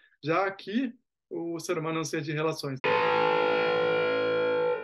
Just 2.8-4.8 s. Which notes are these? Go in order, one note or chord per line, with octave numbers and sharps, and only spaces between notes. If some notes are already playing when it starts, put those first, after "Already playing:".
A4 B4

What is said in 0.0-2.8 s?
Já aqui, o ser humano é um ser de relações.